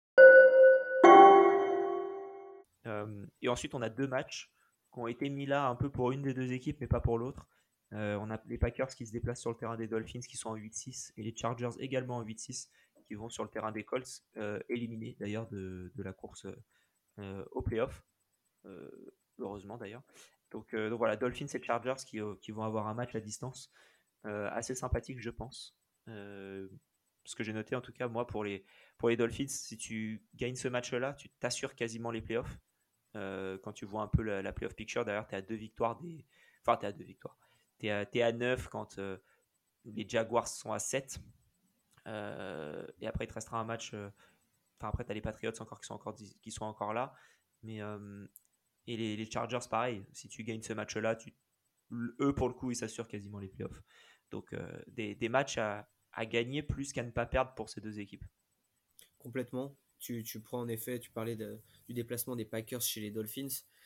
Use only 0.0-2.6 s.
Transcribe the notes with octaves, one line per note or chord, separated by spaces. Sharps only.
C5
F4 G4 F5 G5 C#6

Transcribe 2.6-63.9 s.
Et ensuite, on a deux matchs qui ont été mis là un peu pour une des deux équipes, mais pas pour l'autre. on a les Packers qui se déplacent sur le terrain des Dolphins qui sont en 8-6 et les Chargers également en 8-6 qui vont sur le terrain des Colts, éliminés d'ailleurs de, de, la course au playoff heureusement d'ailleurs. Donc, donc, voilà, Dolphins et Chargers qui, qui, vont avoir un match à distance. Euh, assez sympathique, je pense. Euh, ce que j'ai noté en tout cas, moi, pour les, pour les Dolphins, si tu gagnes ce match-là, tu t'assures quasiment les playoffs. Euh, quand tu vois un peu la, playoff picture, d'ailleurs, tu es à deux victoires des. Enfin, tu à deux victoires. Tu es, es, à 9 quand les Jaguars sont à 7. et après, il te restera un match. Enfin, après, tu as les Patriots encore qui sont encore, qui sont encore là. Mais. Et les, les, Chargers, pareil. Si tu gagnes ce match-là, tu, eux, pour le coup, ils s'assurent quasiment les playoffs. Donc, euh, des, des, matchs à, à, gagner plus qu'à ne pas perdre pour ces deux équipes. Complètement. Tu, tu prends en effet, tu parlais de, du déplacement des Packers chez les Dolphins.